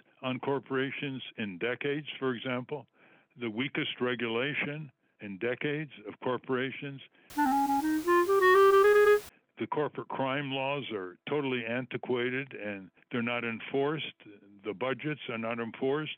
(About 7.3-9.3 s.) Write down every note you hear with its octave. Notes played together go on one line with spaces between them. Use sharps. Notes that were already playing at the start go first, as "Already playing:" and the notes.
D4
C4
C#4
C#4
D#4
F4
G4
F#4
G4
G4
G#4
G#4
G#4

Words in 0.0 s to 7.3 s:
on corporations in decades, for example, the weakest regulation in decades of corporations.